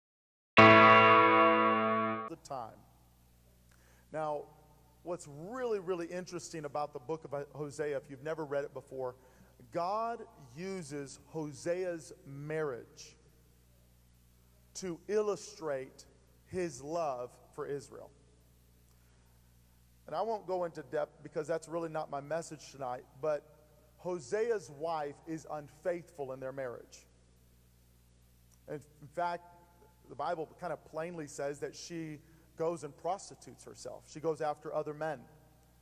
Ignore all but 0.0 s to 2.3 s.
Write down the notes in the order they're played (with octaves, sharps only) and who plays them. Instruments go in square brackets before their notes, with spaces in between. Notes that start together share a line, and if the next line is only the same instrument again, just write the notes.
[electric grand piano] A2 E5 [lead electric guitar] B4 C#5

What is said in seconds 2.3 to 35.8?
the time. Now, what's really, really interesting about the book of Hosea, if you've never read it before, God uses Hosea's marriage to illustrate his love for Israel. And I won't go into depth because that's really not my message tonight, but Hosea's wife is unfaithful in their marriage. In fact, the Bible kind of plainly says that she goes and prostitutes herself. She goes after other men.